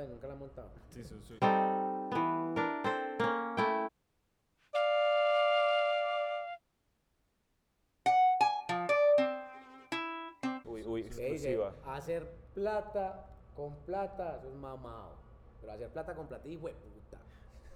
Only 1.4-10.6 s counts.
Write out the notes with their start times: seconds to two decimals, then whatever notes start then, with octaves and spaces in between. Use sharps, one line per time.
1.42 G3 C4 D#4 A4
2.12 E3 B3
2.56 D4 A#4
2.84 C4 A4 C5
3.20 A#3 C#4
3.57 A3 E4 G5
4.75 D5 F5
8.06 F#5
8.41 G#5
8.69 F3
8.89 D5
9.18 C4
9.92 E4
10.43 C4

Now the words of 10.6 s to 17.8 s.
Uy, uy, dice, exclusiva. hacer plata con plata, eso es mamado. Pero hacer plata con plata, hijo de puta.